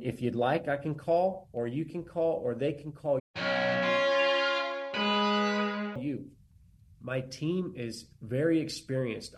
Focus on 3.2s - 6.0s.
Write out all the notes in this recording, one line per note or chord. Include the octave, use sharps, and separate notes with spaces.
B1 C#4
F4
G#3 B4